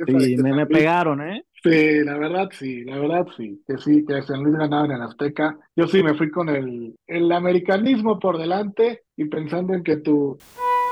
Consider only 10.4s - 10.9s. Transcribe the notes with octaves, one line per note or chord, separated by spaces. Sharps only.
B4